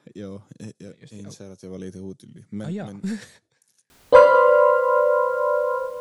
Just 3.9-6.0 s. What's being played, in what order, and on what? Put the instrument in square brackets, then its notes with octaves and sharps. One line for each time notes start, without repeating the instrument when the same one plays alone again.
[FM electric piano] B4 C5 D5 B5 C6 F6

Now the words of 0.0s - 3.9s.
Ja, jag, jag, jag inser att jag var lite otydlig. Men, Ah, ja. men